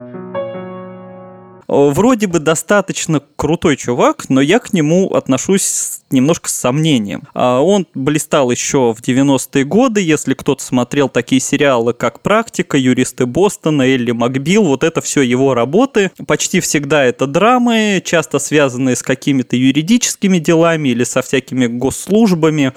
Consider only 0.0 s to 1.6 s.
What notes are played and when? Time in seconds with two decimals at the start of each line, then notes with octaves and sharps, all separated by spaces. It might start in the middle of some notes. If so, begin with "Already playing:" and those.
Already playing: B2
0.14 F#3
0.34 A#2 C#5
0.54 F#3